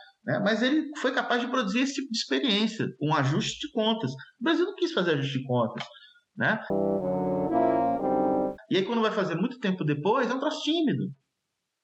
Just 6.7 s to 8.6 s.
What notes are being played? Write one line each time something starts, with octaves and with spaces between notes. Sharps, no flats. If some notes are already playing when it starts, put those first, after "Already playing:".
Already playing: G2 E3 G3
F#2 D3 F#3
A#2 F3 A#3 C#4 E4
F#2 D3 G3 C4 D#4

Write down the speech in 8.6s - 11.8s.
E aí, quando vai fazer muito tempo depois, é um troço tímido